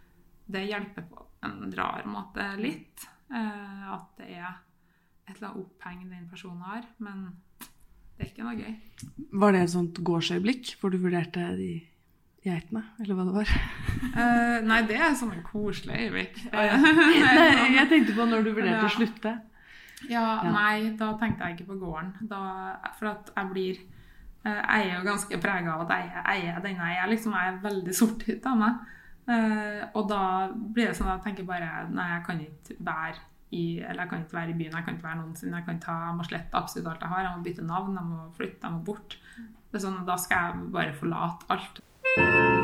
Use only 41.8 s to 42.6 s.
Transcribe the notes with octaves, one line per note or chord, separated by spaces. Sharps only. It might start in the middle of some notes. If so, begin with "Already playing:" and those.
C5 E7
F#1 C#2 B2 F4 A4 A#5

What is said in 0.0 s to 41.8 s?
det hjelper på en rar måte litt. at det er et eller annet oppheng den personen har. Men det er ikke noe gøy. Var det et sånt gårdsøyeblikk hvor du vurderte de geitene, eller hva det var? Uh, nei, det er en koselig øyeblikk. Nei, jeg tenkte på når du vurderte ja. å slutte. Ja, Ja. nei, da tenkte jeg ikke på gården. Da, for at jeg blir eh, Jeg er jo ganske prega av at jeg, jeg er den jeg er. Liksom, jeg er veldig sort ut av meg. Eh, og da blir det sånn at jeg tenker bare Nei, jeg kan ikke være i Eller jeg kan ikke være i byen, jeg kan ikke være noensinne. Jeg, kan ta, jeg må slette absolutt alt jeg har. Jeg må bytte navn, jeg må flytte, jeg må bort. Det er sånn, Da skal jeg bare forlate alt.